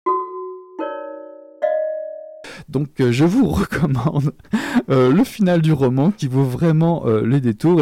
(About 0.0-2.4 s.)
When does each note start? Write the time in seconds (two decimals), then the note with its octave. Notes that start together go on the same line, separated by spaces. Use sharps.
0.06 F#4 A4
0.79 D#4 A#4 C#5 D5
1.62 D5 D#5 F5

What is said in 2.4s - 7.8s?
Donc euh, je vous recommande le final du roman qui vaut vraiment les détours.